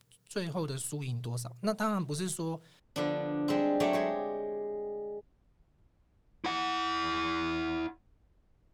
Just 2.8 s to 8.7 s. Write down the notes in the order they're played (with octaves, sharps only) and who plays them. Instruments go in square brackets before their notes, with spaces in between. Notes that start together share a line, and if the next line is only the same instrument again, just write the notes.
[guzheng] D3 F3 B3 D4
G3 G#3 C4
F#3 A3 G4 C#5 D5
G#3 G4 C#5
[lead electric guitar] E4 F#5